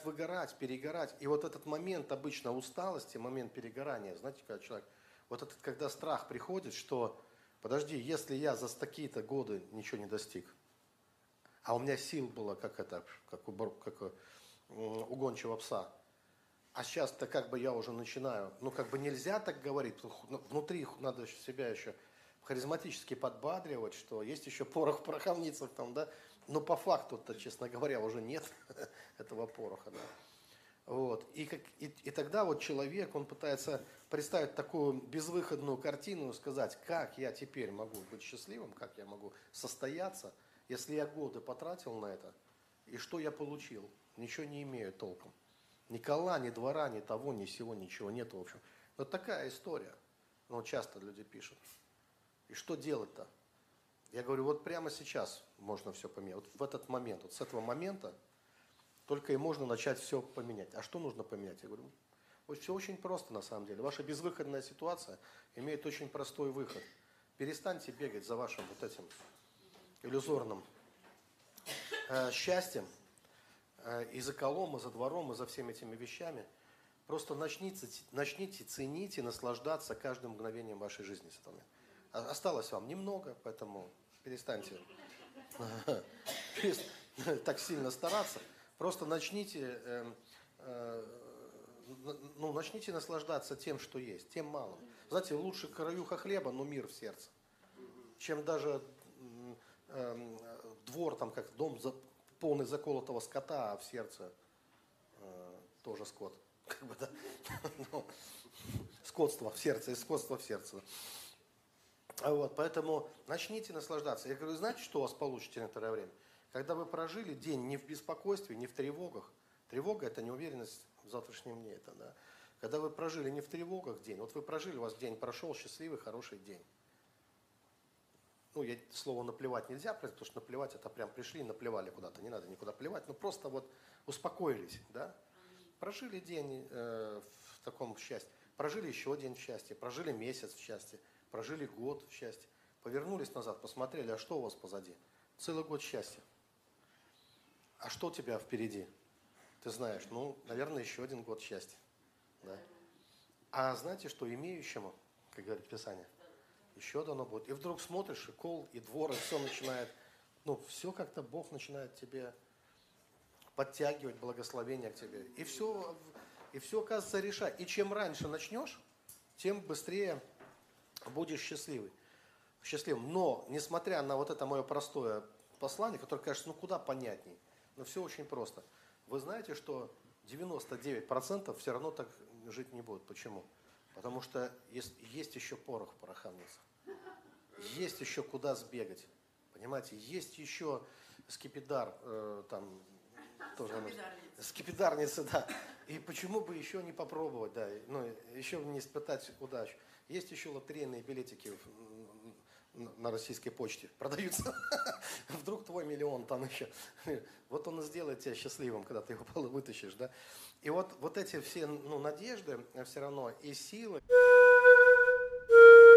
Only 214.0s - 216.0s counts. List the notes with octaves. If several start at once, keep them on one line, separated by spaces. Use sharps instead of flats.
B4
A#4